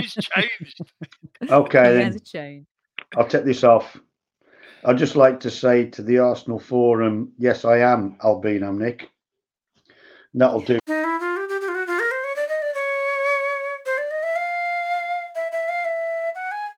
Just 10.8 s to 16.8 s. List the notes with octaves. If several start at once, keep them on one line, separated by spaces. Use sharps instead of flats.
D#4
E4
F4
G4
G4
G4
F4
F#4
F4
A#4
C5
C#5
D5
D#5
D5
C#5
C5
D5
D#5
E5
F5
E5
E5
F5
E5
F#5
G#5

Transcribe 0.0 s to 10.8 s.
he's changed. Okay, He then. has a chain. I'll take this off. I'd just like to say to the Arsenal Forum, yes, I am Albino Nick. That'll do